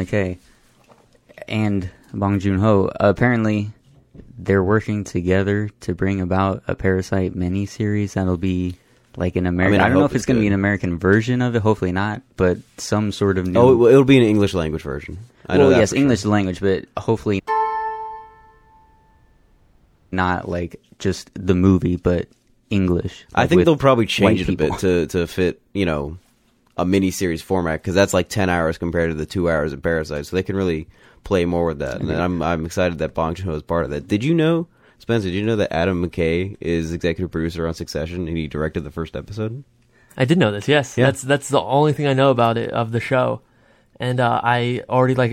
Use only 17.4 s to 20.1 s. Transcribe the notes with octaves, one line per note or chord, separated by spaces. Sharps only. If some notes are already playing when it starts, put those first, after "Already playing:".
A4 C6